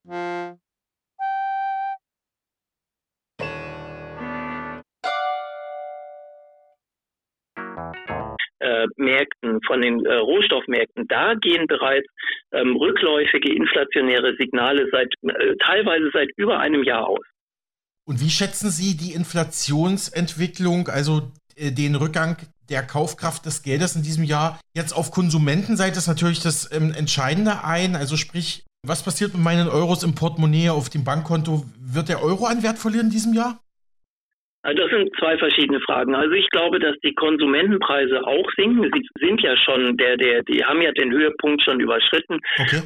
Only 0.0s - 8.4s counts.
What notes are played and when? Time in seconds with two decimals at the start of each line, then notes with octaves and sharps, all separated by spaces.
0.07 F3
1.19 G5
3.39 D#1 D3 C#5 E7
4.17 A3 B3 D4
5.04 D5 F5 F#5
7.57 F#3 A#3 E4
7.77 E2 E3
7.94 F#4 A#5
8.07 D#2 G#2 C3 A3 G#4 C#5
8.20 C#2 A2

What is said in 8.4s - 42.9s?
äh, Märkten, von den äh, Rohstoffmärkten, da gehen bereits ähm, rückläufige inflationäre Signale seit äh, teilweise seit über einem Jahr aus. Und wie schätzen Sie die Inflationsentwicklung, also äh, den Rückgang der Kaufkraft des Geldes in diesem Jahr jetzt auf Konsumentenseite ist natürlich das ähm, Entscheidende ein. Also sprich, was passiert mit meinen Euros im Portemonnaie auf dem Bankkonto? Wird der Euro an Wert verlieren in diesem Jahr? Also das sind zwei verschiedene Fragen. Also ich glaube, dass die Konsumentenpreise auch sinken. Sie sind ja schon, der, der, die haben ja den Höhepunkt schon überschritten okay.